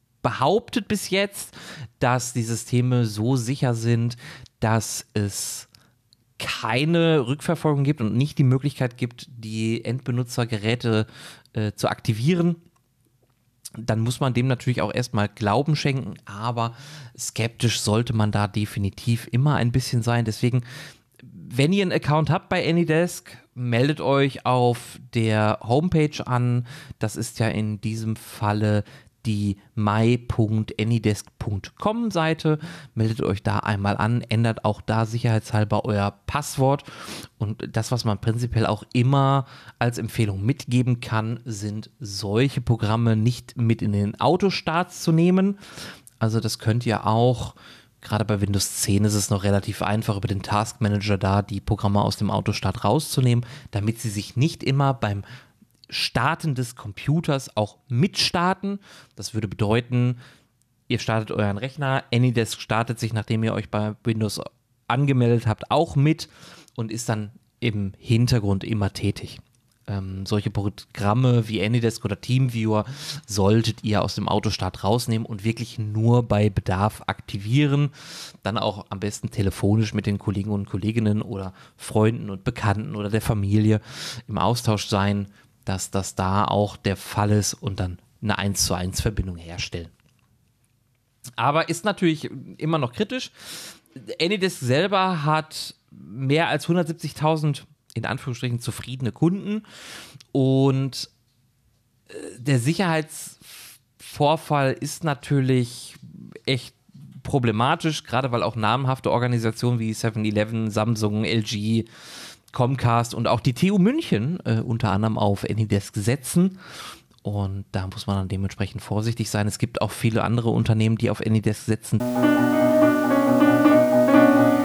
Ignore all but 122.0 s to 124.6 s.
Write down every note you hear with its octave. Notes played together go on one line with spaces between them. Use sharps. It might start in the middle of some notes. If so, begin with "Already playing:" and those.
Already playing: B2
B2
D4
B2
D#4
B2
D#4
B2 D4
B2
C#4
B2
D4
B2
D4
B2 D#4
B2
C#4
B2 D4
B2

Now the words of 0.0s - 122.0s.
behauptet bis jetzt, dass die Systeme so sicher sind, dass es keine Rückverfolgung gibt und nicht die Möglichkeit gibt, die Endbenutzergeräte äh, zu aktivieren dann muss man dem natürlich auch erstmal Glauben schenken, aber skeptisch sollte man da definitiv immer ein bisschen sein. Deswegen, wenn ihr einen Account habt bei Anydesk, meldet euch auf der Homepage an. Das ist ja in diesem Falle die my.anydesk.com Seite. Meldet euch da einmal an, ändert auch da sicherheitshalber euer Passwort. Und das, was man prinzipiell auch immer als Empfehlung mitgeben kann, sind solche Programme nicht mit in den Autostarts zu nehmen. Also das könnt ihr auch gerade bei Windows 10 ist es noch relativ einfach, über den Task Manager da die Programme aus dem Autostart rauszunehmen, damit sie sich nicht immer beim Starten des Computers auch mitstarten. Das würde bedeuten, ihr startet euren Rechner, AnyDesk startet sich, nachdem ihr euch bei Windows angemeldet habt, auch mit und ist dann im Hintergrund immer tätig. Ähm, solche Programme wie Anydesk oder Teamviewer solltet ihr aus dem Autostart rausnehmen und wirklich nur bei Bedarf aktivieren. Dann auch am besten telefonisch mit den Kollegen und Kolleginnen oder Freunden und Bekannten oder der Familie im Austausch sein, dass das da auch der Fall ist und dann eine 1 zu 1 Verbindung herstellen. Aber ist natürlich immer noch kritisch. Anydesk selber hat mehr als 170.000 in Anführungsstrichen zufriedene Kunden und äh, der Sicherheitsvorfall ist natürlich echt problematisch, gerade weil auch namhafte Organisationen wie 7-Eleven, Samsung, LG, Comcast und auch die TU München äh, unter anderem auf Anydesk setzen. Und da muss man dann dementsprechend vorsichtig sein. Es gibt auch viele andere Unternehmen, die auf Anydesk setzen.